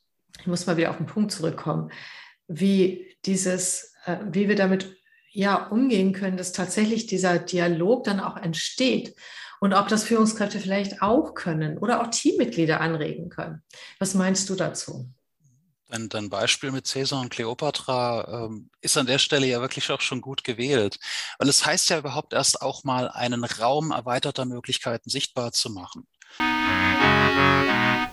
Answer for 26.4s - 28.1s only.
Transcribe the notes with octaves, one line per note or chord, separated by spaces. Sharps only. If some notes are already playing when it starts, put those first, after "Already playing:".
Already playing: B3 D#4
F#2 F#3
F#2 C#3 G#3 C#4 F#4
F#2 C#3 F#3
B2 G#3 B3 D#4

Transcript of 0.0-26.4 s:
ich muss mal wieder auf den Punkt zurückkommen, wie dieses, äh, wie wir damit ja umgehen können, dass tatsächlich dieser Dialog dann auch entsteht und ob das Führungskräfte vielleicht auch können oder auch Teammitglieder anregen können. Was meinst du dazu? Dein, dein Beispiel mit Caesar und Cleopatra ähm, ist an der Stelle ja wirklich auch schon gut gewählt, weil es heißt ja überhaupt erst auch mal einen Raum erweiterter Möglichkeiten sichtbar zu machen.